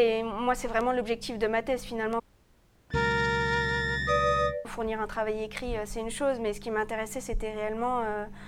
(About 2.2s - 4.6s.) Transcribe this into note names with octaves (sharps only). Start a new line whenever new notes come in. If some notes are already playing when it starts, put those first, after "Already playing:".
C#2 B2 F#3 A#4 A6 A#6
B4 D5 D#6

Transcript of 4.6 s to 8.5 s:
fournir un travail écrit, c'est une chose, mais ce qui m'intéressait, c'était réellement...